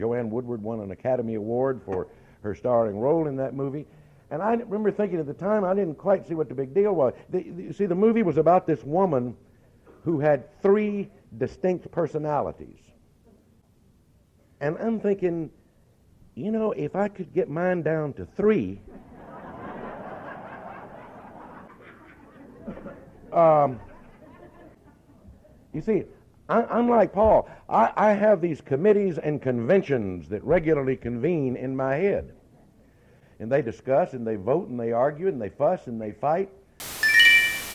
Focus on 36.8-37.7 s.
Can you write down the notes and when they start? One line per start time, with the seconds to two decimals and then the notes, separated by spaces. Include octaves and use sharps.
37.03 A6
37.09 D7
37.14 A#6
37.20 F#7
37.25 D7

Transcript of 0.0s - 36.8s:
Joanne Woodward won an Academy Award for her starring role in that movie. And I remember thinking at the time, I didn't quite see what the big deal was. The, the, see, the movie was about this woman who had three distinct personalities. And I'm thinking, you know, if I could get mine down to three, um, you see, I, am like Paul. I, I have these committees and conventions that regularly convene in my head. And they discuss and they vote and they argue and they fuss and they fight.